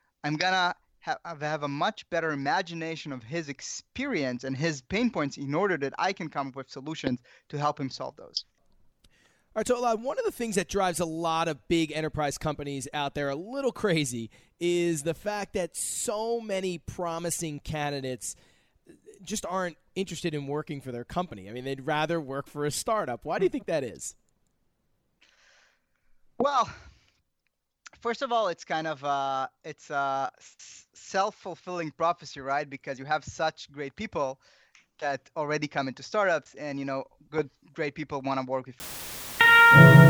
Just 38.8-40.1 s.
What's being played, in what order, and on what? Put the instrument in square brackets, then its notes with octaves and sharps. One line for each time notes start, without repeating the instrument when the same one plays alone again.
[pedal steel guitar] A#4
[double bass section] C#3 E3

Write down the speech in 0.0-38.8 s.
I'm going to have, have a much better imagination of his experience and his pain points in order that I can come up with solutions to help him solve those. All right, so one of the things that drives a lot of big enterprise companies out there a little crazy is the fact that so many promising candidates just aren't interested in working for their company. I mean, they'd rather work for a startup. Why do you think that is? Well, first of all, it's kind of uh, it's a self-fulfilling prophecy, right? Because you have such great people that already come into startups and you know good great people want to work with